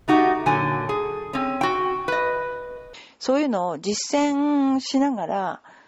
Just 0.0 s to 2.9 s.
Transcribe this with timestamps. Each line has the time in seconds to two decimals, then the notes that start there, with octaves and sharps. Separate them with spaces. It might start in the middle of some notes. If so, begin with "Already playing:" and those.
0.08 A3 D#4 F#4 G4
0.46 A#2 D3 F#3 G#5
0.89 G#4
1.33 C4 C#4
1.61 F#4 G5
2.08 B4 D#5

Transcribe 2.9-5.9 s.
そういうのを実践しながら